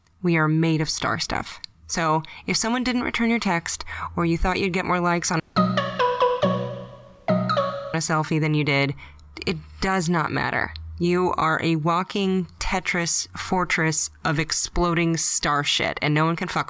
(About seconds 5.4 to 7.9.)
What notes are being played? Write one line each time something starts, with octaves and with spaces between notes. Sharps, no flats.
B2 F#3 D#5 D#6
C#5 C#6
B4 B5
B4 B5
B2 F#3 C#5 C#6
B2 F#3 D#5 D#6
D#6
C#5 C#6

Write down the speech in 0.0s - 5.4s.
We are made of star stuff. So if someone didn't return your text or you thought you'd get more likes on